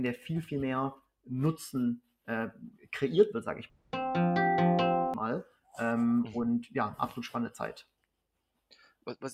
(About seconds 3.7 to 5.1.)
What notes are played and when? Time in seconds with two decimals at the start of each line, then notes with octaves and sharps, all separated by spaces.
3.93 C4
4.15 F3
4.36 G4
4.58 F3
4.79 C4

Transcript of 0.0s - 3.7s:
der viel, viel mehr Nutzen äh, kreiert wird, sage ich